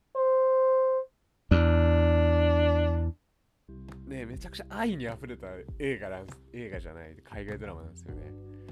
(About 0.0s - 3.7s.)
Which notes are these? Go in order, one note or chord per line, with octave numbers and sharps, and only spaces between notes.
C5
E2 D4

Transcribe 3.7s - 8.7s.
うねめちゃくちゃ愛にあふれた映画なん映画じゃない海外ドラマなんですよね。